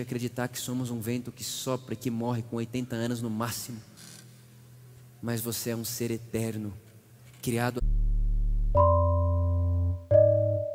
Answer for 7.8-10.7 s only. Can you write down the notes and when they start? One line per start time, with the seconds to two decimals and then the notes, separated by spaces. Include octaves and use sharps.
7.81 D1
8.75 F2 D5 B5 C6
10.11 G#2 D5 D#5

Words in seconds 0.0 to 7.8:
acreditar que somos um vento que sopra e que morre com 80 anos no máximo. Mas você é um ser eterno, criado